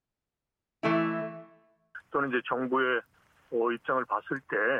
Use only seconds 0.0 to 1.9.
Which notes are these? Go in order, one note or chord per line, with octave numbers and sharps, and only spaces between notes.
E3 A3 E4